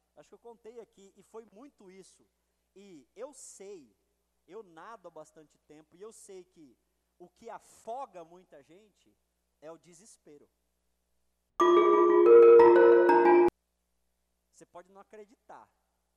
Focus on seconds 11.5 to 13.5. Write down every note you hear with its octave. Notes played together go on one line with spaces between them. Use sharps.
F4 D6
G#4
F4
F4
A#4
A#4
F4 A#5
C5
C5
D4 A#5
F4 G#5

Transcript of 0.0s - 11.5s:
Acho que eu contei aqui, e foi muito isso. E eu sei, eu nado há bastante tempo, e eu sei que o que afoga muita gente é o desespero.